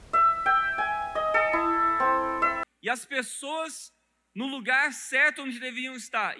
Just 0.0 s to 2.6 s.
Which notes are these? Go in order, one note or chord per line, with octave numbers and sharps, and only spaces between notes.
E5
G5
G#5
D#5
A4
E4
C4
E5